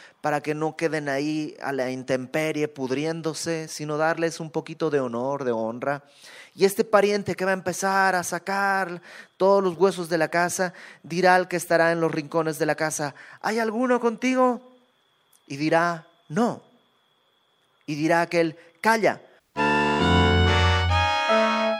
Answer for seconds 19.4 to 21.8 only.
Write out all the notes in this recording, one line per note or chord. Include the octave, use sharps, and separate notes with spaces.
D2 F5 A5 B5
F2 F#5
F#3 A#3 D4
C#4 D#4 G#5
A3 E5